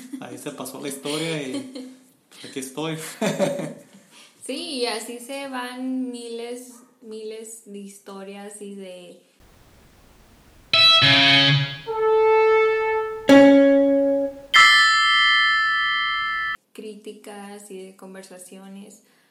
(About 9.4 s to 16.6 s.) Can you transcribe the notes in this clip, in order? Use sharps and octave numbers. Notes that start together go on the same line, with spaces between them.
E5
C#3
A4
C#4
D6 E6 A6 B6 C7 G7